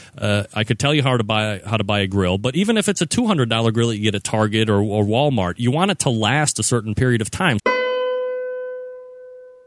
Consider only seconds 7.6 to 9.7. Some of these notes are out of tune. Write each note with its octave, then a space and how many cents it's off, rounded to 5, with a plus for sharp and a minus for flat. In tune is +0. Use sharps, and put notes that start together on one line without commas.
B4 +40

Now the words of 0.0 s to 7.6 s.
Uh, I could tell you how to buy how to buy a grill, but even if it's a two hundred dollar grill that you get at Target or, or Walmart, you want it to last a certain period of time.